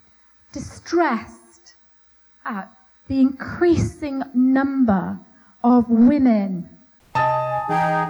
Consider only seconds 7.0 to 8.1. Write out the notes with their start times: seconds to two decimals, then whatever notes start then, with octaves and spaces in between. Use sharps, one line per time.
7.15 C3 D#5 G#5 A5 D#6 A6
7.69 E3 D#4 G#4 G5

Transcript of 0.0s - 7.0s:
distressed at the increasing number of women